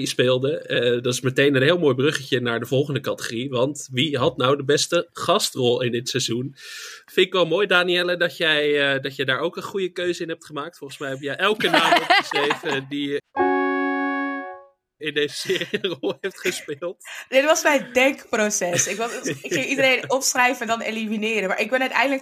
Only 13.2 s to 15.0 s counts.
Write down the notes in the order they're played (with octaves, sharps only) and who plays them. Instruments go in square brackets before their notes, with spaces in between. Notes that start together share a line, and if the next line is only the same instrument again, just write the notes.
[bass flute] C#4 [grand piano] F#4 G#5 [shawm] C#5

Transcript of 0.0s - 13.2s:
speelde. Uh, dat is meteen een heel mooi bruggetje naar de volgende categorie. Want wie had nou de beste gastrol in dit seizoen? Vind ik wel mooi, Danielle, dat jij, dat je daar ook een goede keuze in hebt gemaakt. Volgens mij heb jij elke naam opgeschreven die